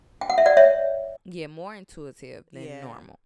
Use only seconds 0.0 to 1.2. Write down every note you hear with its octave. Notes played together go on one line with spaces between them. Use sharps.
G5
F#5
E5
D5 F#5
C#5 E5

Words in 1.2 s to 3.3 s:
Yeah, more intuitive than Yeah. normal.